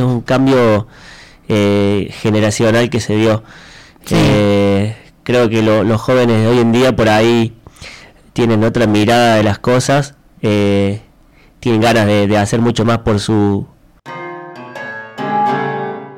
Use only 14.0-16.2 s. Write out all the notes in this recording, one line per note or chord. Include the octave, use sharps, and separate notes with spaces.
D#3 F3
B2
A2 C#5 A5
B2 D3 G#3 C#4 G4
A#2 C#3 E3 G3 A3 B3